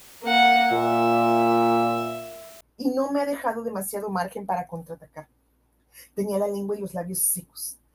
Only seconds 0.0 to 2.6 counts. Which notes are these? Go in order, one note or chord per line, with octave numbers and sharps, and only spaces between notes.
A#3 F#5
A#2 E5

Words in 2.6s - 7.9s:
y no me ha dejado demasiado margen para contraatacar. Tenía la lengua y los labios secos.